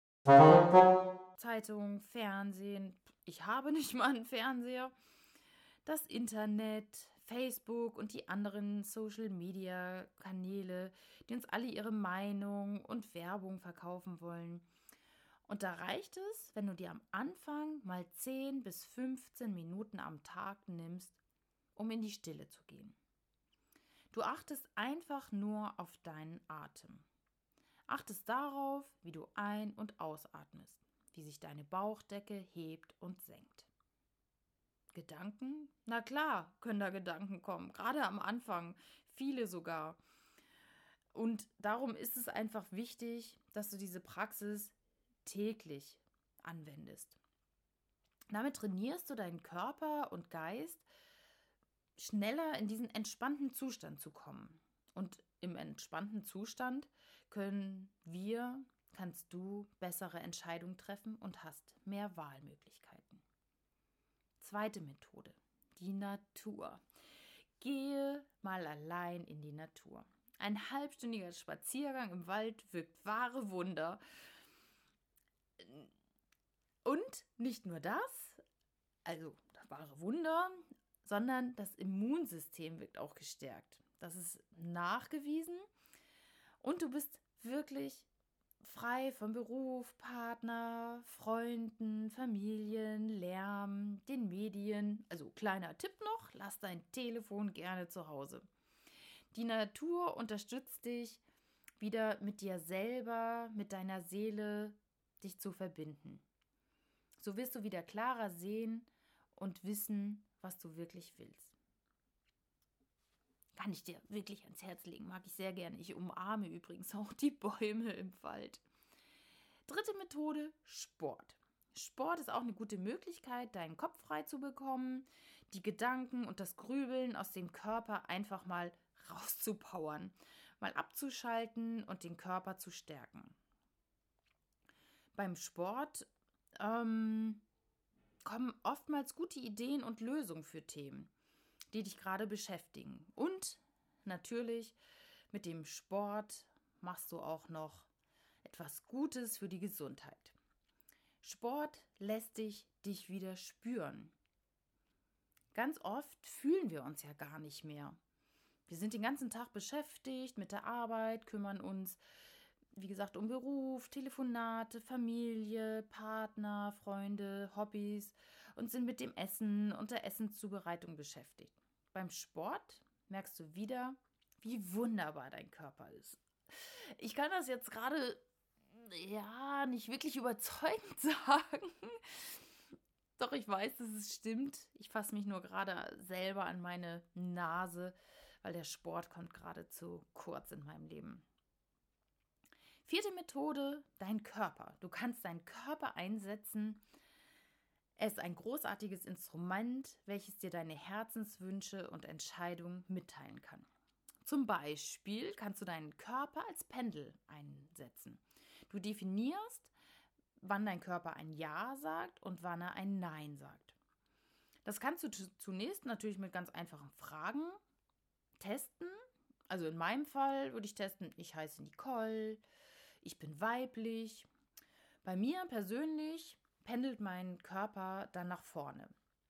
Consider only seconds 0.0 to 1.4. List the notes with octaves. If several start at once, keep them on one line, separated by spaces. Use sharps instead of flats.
C#3
D#3
F3
F#3